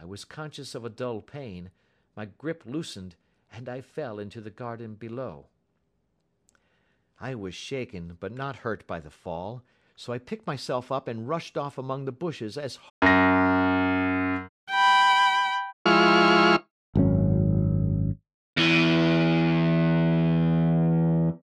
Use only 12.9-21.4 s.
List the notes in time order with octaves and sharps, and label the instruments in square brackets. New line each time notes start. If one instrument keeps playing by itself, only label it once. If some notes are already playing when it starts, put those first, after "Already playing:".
[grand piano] F#2 A#6
[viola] G5 B5
[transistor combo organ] F3 G#3 E4 C#6 F6
[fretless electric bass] G#1 F#2 C#4
[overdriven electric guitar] E2 E3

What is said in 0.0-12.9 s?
was conscious of a dull pain, my grip loosened, and I fell into the garden below. I was shaken, but not hurt by the fall, so I picked myself up and rushed off among the bushes as